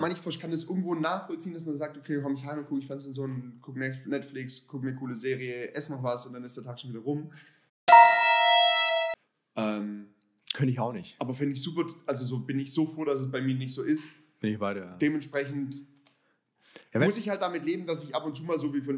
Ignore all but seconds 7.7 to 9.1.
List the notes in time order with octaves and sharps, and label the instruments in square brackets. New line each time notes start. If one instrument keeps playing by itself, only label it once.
[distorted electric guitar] E5 [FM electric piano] F5 A#5